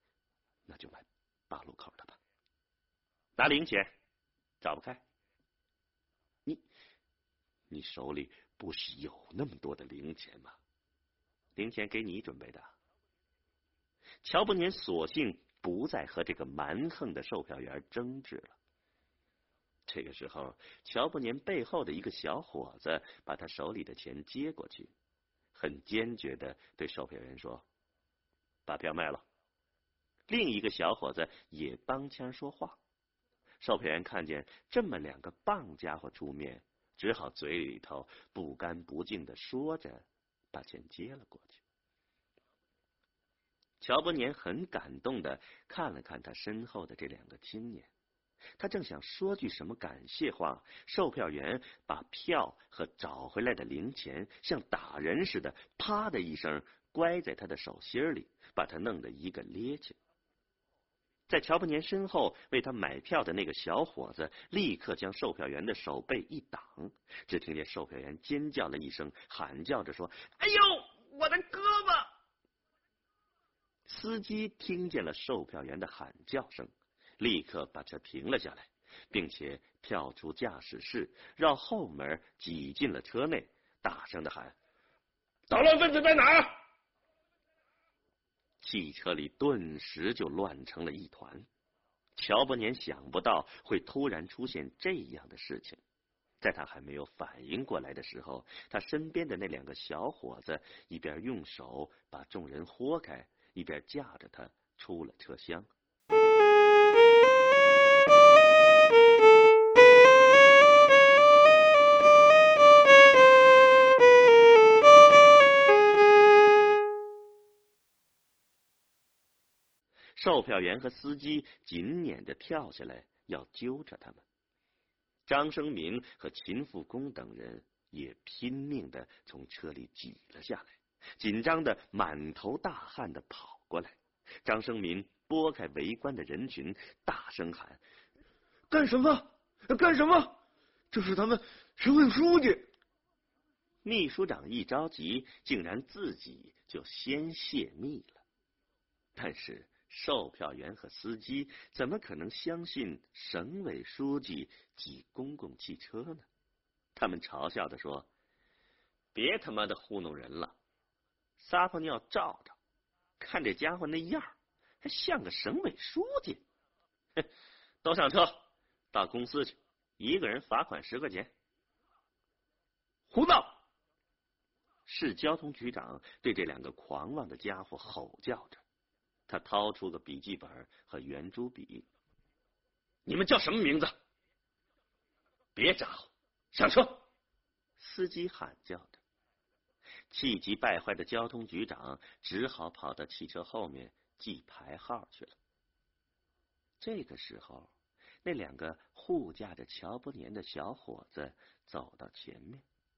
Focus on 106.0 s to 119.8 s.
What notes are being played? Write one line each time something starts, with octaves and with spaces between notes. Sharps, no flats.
A4
G#4
A#4
C5
C#5
D5
D#5
A#4
A4
B4
C5
C#5
D5
C#5
D5
D#5
D5
D5
D#5
D5
C#5
C5
B4
A#4
A4
D5
D5
C#5
G#4
G#4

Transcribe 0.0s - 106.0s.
那就买八路口的吧。拿零钱，找不开。你你手里不是有那么多的零钱吗？零钱给你准备的。”乔布年索性不再和这个蛮横的售票员争执了。这个时候，乔布年背后的一个小伙子把他手里的钱接过去，很坚决的对售票员说：“把票卖了。”另一个小伙子也帮腔说话。售票员看见这么两个棒家伙出面，只好嘴里头不干不净的说着，把钱接了过去。乔伯年很感动的看了看他身后的这两个青年。他正想说句什么感谢话，售票员把票和找回来的零钱像打人似的，啪的一声乖在他的手心里，把他弄得一个趔趄。在乔布年身后为他买票的那个小伙子立刻将售票员的手背一挡，只听见售票员尖叫了一声，喊叫着说：“哎呦，我的胳膊！”司机听见了售票员的喊叫声。立刻把车停了下来，并且跳出驾驶室，绕后门挤进了车内，大声的喊：“捣乱分子在哪？”汽车里顿时就乱成了一团。乔伯年想不到会突然出现这样的事情，在他还没有反应过来的时候，他身边的那两个小伙子一边用手把众人豁开，一边架着他出了车厢。